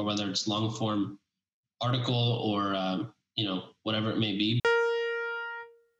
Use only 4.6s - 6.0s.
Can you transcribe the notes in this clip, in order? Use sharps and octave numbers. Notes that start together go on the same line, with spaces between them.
A#4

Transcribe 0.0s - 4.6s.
whether it's long form article or, um, you know, whatever it may be.